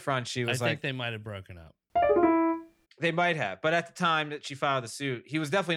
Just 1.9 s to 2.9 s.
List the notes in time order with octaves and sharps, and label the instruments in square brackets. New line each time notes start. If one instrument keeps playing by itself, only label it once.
[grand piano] F5
D5
G#4
F4
E4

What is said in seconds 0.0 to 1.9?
fronts. She was I like, think they might have broken up.